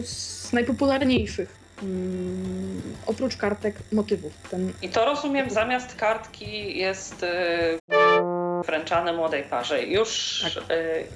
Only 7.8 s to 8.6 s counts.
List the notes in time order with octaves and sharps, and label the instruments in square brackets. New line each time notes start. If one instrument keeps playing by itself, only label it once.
[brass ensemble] F3 A4 D5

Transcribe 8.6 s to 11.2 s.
wręczane młodej parze. Już Tak. e,